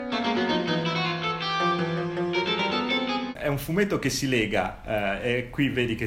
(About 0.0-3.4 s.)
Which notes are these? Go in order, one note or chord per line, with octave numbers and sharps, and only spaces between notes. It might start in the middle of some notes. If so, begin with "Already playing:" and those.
Already playing: B3 C#4
A3 A#3
G#3 A#3
F#3 B3
F3 D#4
E3 D#4
E4
F#4
F4
A4
G4
F3
E3
F3
F3
F#3 A#4
G#3 A4
G3 A#4
B3 A4
C4 A4
G#4